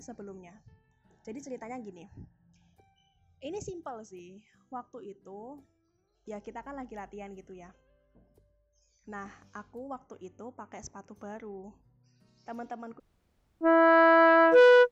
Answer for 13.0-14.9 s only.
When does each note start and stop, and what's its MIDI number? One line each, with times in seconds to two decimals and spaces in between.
13.64 14.54 64
14.52 14.82 71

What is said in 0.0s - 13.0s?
sebelumnya. Jadi ceritanya gini. Ini simpel sih. Waktu itu ya kita kan lagi latihan gitu ya. Nah, aku waktu itu pakai sepatu baru. Teman-temanku